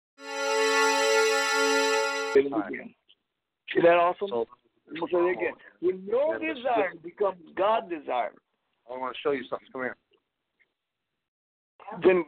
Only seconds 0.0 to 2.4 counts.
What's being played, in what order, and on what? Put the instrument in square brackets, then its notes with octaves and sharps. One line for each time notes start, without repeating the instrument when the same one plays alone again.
[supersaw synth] C#4 A4 F6 B6 D#7